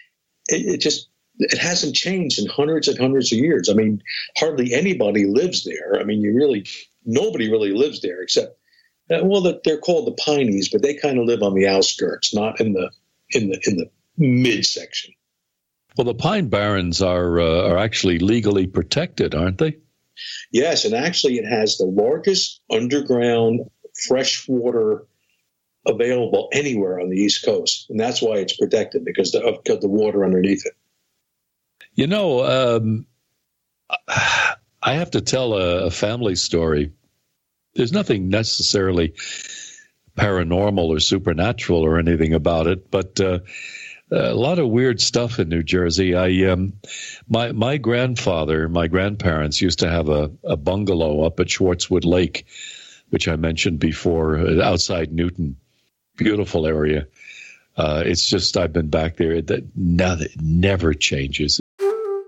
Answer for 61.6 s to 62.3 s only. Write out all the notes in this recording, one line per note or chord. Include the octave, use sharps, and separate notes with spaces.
G4
A4
G4